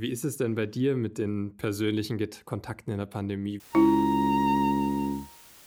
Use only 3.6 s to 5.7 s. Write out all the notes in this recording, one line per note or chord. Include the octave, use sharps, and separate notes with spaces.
C#2 E4 A#5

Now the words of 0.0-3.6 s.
Wie ist es denn bei dir mit den persönlichen Kontakten in der Pandemie?